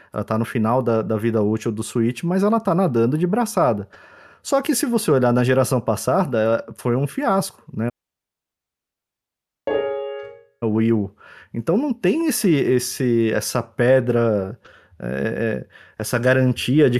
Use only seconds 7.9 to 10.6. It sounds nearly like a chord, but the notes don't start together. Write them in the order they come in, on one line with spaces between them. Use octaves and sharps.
C#5 G#4 A#4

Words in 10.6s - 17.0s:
O Wii U. Então não tem esse, esse, essa pedra, é, é essa garantia de